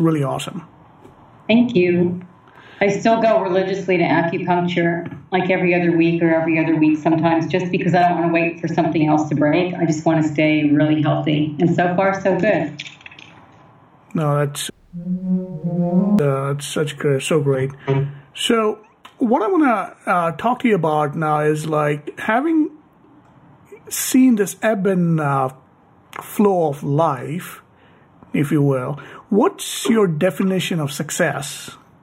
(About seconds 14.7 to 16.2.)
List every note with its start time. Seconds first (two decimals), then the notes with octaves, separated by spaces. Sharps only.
14.93 F3
15.03 F#3
15.20 F#3
15.51 D#3
15.63 F3
15.76 F3
15.90 F#3
15.99 G#3